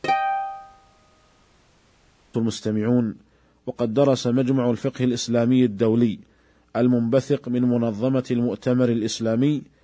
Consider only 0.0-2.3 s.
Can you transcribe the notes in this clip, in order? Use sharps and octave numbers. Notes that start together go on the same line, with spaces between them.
D#5 G5